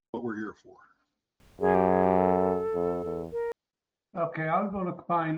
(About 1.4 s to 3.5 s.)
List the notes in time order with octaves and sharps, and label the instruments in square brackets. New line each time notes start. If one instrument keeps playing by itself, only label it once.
[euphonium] F#2 [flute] G#4
[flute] G4
G#4
G4
A4
[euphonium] F2
E2
[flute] A#4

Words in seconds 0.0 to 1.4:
what we're here for.